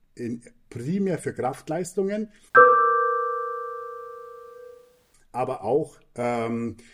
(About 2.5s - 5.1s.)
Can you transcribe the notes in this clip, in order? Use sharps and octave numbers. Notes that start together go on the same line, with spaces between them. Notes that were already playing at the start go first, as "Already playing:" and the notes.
A#4 B4 D6 E6 G6